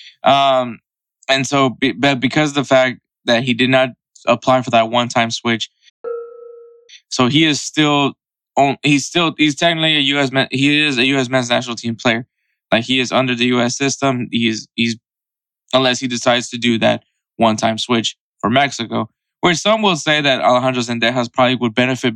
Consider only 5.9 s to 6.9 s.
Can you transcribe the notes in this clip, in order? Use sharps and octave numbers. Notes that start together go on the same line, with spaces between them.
A#4 B4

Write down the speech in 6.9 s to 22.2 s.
so he is still on. He's still he's technically a U.S. he is a U.S. men's national team player. Like he is under the U.S. system. He's he's unless he decides to do that one time switch for Mexico, where some will say that Alejandro Zendejas probably would benefit